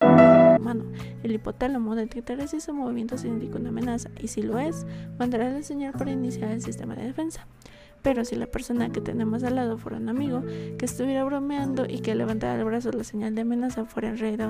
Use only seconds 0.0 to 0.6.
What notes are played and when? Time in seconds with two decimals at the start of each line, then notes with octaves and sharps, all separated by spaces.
0.01 G2 E3 B3 D4 E5
0.18 E5
0.34 E5